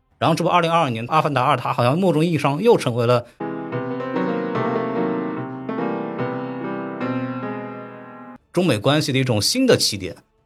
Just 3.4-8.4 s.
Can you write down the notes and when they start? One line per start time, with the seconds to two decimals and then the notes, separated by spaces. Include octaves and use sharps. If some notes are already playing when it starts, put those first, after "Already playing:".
Already playing: C3 E3 G#3
3.72 C3 B3
3.91 B3
4.00 C4
4.14 D#3 F#3 B3
4.28 A#3
4.55 C3 A3
4.65 A#3
4.75 A3
4.95 D#3 F#3 A#3
5.37 C3
5.69 A3
5.78 E3 G3 A#3
6.19 C3 B3
6.60 E3 G3
7.01 B2 C4
7.42 G#3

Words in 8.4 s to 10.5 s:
中美关系的一种新的起点。